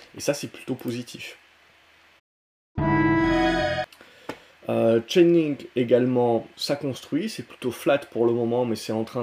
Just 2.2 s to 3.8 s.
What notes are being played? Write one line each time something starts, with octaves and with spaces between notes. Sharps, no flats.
F1 G#2 D3 E4
F1 D#5 F#5 G#6